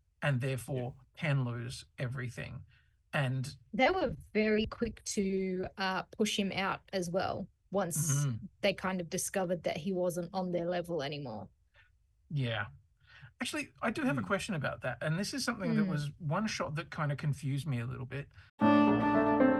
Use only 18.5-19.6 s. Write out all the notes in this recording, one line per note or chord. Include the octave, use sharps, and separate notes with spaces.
A2 D4
A#1
D4
A3
C4